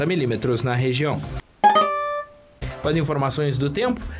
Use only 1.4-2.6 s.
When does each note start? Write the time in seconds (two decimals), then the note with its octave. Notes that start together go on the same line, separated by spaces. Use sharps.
1.64 G#5
1.69 A5
1.75 D#5
1.81 D5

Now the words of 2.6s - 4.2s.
Com as informações do tempo,